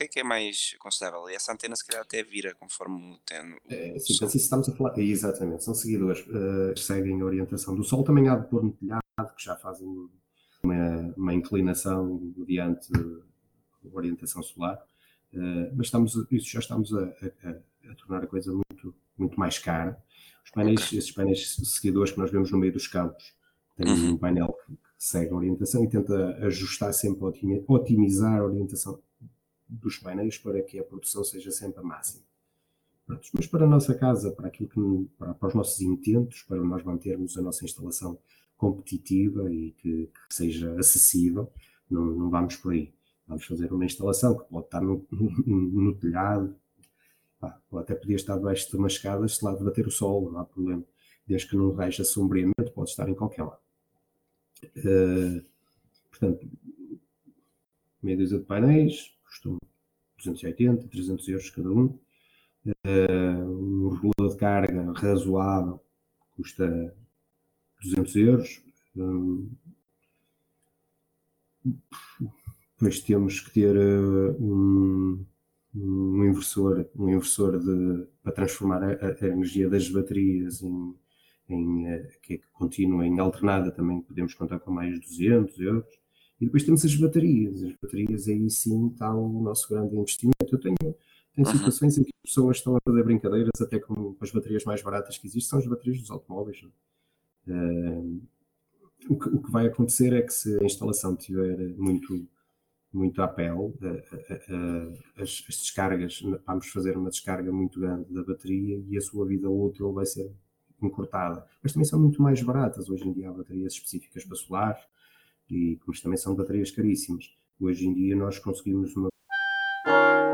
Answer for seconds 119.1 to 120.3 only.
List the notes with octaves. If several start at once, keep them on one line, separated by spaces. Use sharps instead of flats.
G5
D#3 C#4 F4 A#4